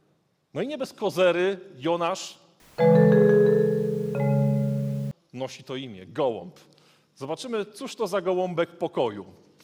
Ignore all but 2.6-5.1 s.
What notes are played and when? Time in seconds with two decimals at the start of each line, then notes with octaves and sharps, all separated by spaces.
2.78 C#3 E3 G#3 B4
2.95 A4
3.12 G#4
3.29 G#4
3.47 A4
4.15 C#3 G#3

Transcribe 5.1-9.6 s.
nosi to imię, gołąb. Zobaczymy, cóż to za gołąbek pokoju.